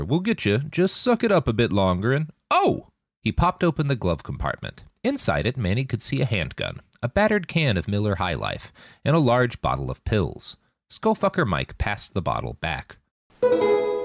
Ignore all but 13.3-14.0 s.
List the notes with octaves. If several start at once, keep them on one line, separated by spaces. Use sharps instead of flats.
B4
E4
G#4